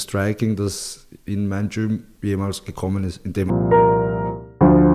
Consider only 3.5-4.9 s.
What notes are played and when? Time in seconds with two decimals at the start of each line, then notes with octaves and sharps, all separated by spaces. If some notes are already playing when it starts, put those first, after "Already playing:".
Already playing: C2 A#2 F3
3.71 A#4 A#5
4.61 D2 D3 F3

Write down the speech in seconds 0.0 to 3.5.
Striking, das in mein Gym jemals gekommen ist, in dem